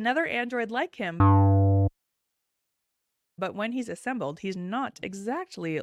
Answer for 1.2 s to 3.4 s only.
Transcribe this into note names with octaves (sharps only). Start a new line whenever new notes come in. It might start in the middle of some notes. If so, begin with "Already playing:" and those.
Already playing: G2